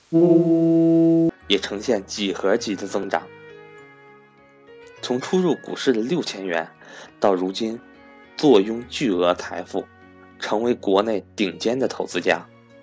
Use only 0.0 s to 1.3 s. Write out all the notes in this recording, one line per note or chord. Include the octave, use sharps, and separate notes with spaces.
E3
F3
E3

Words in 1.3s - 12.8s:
也呈现几何级的增长。从初入股市的六千元，到如今坐拥巨额财富，成为国内顶尖的投资家。